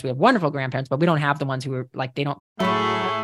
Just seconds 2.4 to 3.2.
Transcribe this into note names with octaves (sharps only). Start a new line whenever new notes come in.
A2 F#3 A3 G#4 B5 C#6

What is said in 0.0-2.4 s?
We have wonderful grandparents, but we don't have the ones who are like, they don't